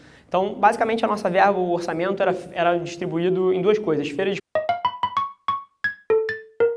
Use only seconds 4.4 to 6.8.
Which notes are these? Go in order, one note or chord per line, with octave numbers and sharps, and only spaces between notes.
D#5
F5
B5
B5
C#6
C#6
G#6
A4
A6
A#4